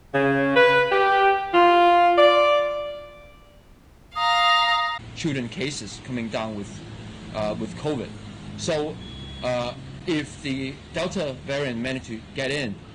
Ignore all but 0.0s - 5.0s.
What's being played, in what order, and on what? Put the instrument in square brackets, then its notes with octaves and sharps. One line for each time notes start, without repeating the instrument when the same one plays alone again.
[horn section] C#3
B4
G4
F4
D5
[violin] F5 A#5 [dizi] D#6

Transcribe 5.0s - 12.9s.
children cases coming down with uh, with COVID. So uh, if the Delta variant managed to get in,